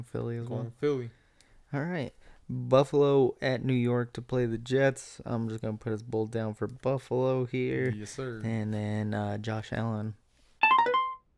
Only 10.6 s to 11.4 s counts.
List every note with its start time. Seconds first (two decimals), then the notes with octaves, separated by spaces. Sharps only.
10.63 A5
10.71 C6
10.78 A#5
10.86 B4
10.94 C6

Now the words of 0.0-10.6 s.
Philly as well. Going Philly. All right. Buffalo at New York to play the Jets. I'm just going to put his bolt down for Buffalo here. Yes, sir. And then uh, Josh Allen